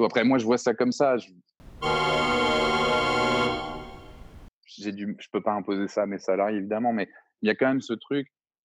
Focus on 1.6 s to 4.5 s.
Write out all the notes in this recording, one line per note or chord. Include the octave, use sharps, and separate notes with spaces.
D#2 B2 D#3 C6 C#6 F6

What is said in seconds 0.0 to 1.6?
Après, moi, je vois ça comme ça. Je,